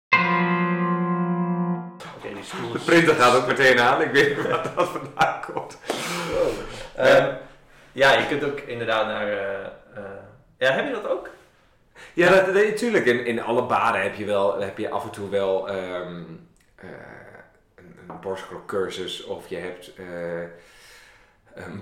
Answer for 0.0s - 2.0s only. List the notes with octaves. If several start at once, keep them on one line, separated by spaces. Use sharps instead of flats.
F3 F#3 A#3 B4 C5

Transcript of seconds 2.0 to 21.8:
Oké, die stoel De printer gaat ook meteen aan. Ik weet niet waar dat vandaan komt. Ehm, ja, je kunt ook inderdaad naar. eh, eh, ja, heb je dat ook? Ja, dat, dat- natuurlijk. In, in alle baden heb je, wel, heb je af en toe wel ehm, eh, een, een borstklokcursus. Of je hebt een